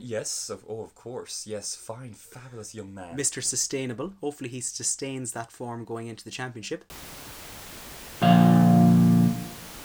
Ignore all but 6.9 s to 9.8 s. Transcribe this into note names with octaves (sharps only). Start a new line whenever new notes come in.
A#2 D3 F3 F5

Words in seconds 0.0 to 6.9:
Yes, of, oh, of course. Yes, fine, fabulous young man. Mr. Sustainable. Hopefully, he sustains that form going into the championship.